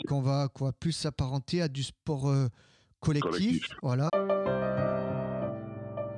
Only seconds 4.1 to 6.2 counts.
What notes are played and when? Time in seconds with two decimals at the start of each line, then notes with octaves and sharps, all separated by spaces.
4.13 G3 D5
4.29 D5
4.46 C2 C5
4.62 D#5
4.77 C3 D#5
5.10 C3
5.41 A2 D5
5.74 A2
5.97 D5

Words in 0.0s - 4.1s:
qu'on va, plus s'apparenter à du sport collectif. Collectif. Voilà.